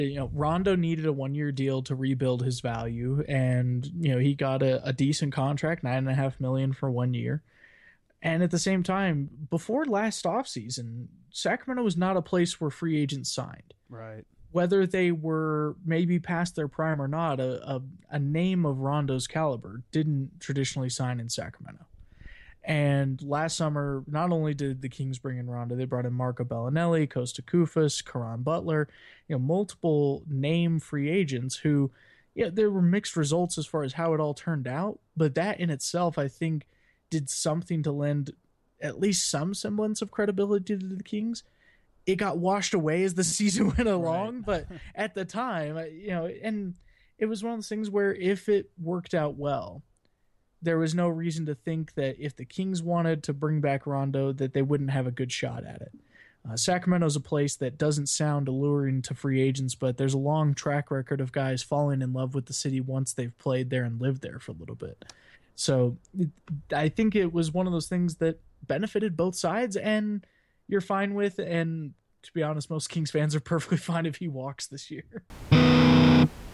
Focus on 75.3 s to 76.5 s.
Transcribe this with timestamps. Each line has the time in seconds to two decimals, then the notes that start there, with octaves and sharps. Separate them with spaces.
75.52 D#3 B3